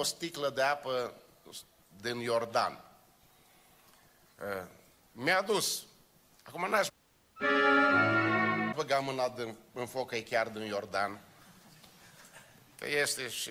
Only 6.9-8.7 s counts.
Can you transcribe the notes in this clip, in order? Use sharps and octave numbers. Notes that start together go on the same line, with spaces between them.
C#4 G#4 D5 E6 F6
A2 E3 F#4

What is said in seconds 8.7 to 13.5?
băga mâna din, în foc, e chiar din Iordan. Că este și